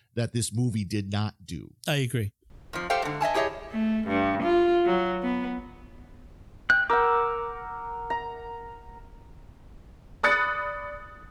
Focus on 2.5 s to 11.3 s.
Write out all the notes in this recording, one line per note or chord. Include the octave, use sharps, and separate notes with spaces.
F2 F3
G4 A4 C5 F5 G5
G#2 D3
D#5 E5 G#5 A5
E4 G4 G#4 C#5 D#5
A3
G2
F4
F#3
B3
G5 F#6
A#4 F#5 D6 E6
A#5
D5 B5 D#6 F#6 A6 C#7